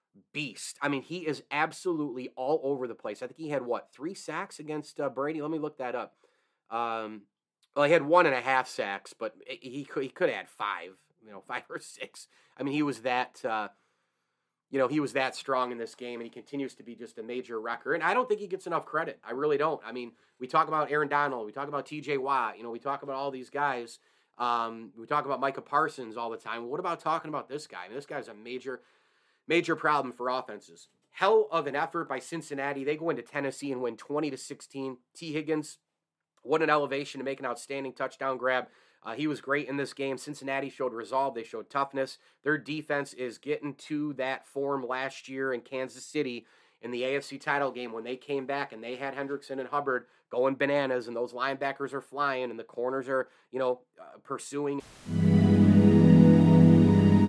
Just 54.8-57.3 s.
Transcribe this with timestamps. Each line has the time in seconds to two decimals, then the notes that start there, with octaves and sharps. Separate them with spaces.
55.03 G2 E3 G#3 B3 B5
55.56 A#5
56.64 A#5